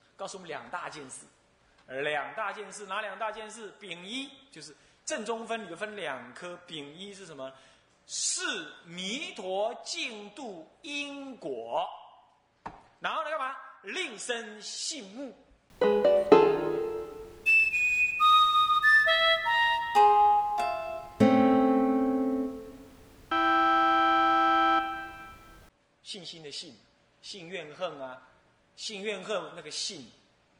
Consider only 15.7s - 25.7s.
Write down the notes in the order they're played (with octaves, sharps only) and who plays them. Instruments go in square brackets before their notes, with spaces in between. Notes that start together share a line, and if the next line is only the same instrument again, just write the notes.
[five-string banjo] G#3 B4
F#4 D5
D#3 F4 G#4 A4
[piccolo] E7
D#7
D#6
A6
E5
A#5
[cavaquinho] G#4 C5
F4 E5
[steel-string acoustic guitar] A3 C4 C#4
[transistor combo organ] E4 G5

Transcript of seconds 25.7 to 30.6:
信心的信，信怨恨啊，信怨恨那个信，